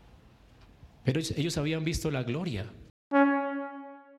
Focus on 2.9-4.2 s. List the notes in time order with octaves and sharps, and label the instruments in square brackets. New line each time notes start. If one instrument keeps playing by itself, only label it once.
[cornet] C#4